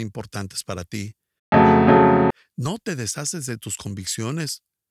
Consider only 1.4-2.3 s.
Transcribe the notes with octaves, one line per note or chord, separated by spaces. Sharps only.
F2 C#3 F#3 A3
F2 C#3 F#3 A3